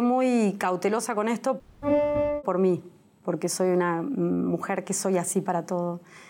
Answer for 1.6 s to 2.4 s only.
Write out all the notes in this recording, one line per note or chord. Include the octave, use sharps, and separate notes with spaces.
D4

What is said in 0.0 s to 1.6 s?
muy cautelosa con esto